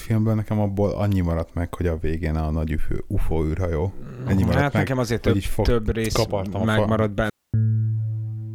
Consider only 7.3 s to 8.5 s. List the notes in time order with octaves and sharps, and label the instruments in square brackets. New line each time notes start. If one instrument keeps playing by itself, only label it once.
[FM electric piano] A2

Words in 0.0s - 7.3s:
filmben nekem abból annyi maradt meg, hogy a végén a nagy UFO, UFO űrhajó. Ennyi maradt hát meg, nekem azért több, fog- több rész megmaradt benne,